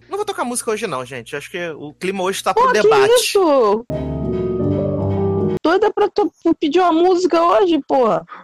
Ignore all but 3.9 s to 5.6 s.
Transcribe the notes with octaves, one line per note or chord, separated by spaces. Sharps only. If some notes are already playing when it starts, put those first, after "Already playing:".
Already playing: D2 C3 E3 D#5
A#2 F#3 A3
G2 D3 G3 D5
C#5
G2 E3 G3
G4
D#3 G#3 F#4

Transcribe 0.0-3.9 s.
Não vou tocar música hoje, não, gente. Acho que o clima hoje tá pro Pô, que debate. isso?